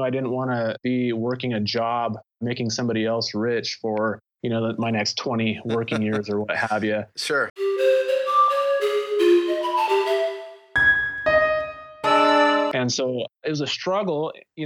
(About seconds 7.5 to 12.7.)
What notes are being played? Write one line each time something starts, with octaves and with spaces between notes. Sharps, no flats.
G4
C5
C#5
D6
C#5
G#4
F4
D#5
B5
A5
G4
E5
G#6
D#5
G#3 D4 D5 E6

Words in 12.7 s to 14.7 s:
And so it was a struggle you